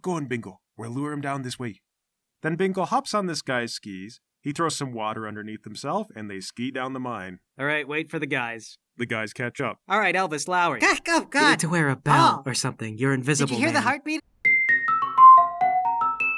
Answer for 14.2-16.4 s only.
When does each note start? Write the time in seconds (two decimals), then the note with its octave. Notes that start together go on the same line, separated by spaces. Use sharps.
14.45 C7
14.69 A#6
14.88 E6
15.02 C#6
15.18 C6
15.38 F5
15.61 F#5
15.85 A#5
16.01 E6
16.20 E7